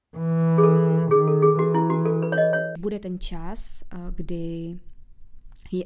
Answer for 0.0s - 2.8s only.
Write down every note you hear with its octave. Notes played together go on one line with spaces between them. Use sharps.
E3
G#4
A4
D#3 G#4
A4
G#4
E3 F#4
E4
F#4
A4
B4
C#5
D#5
C#5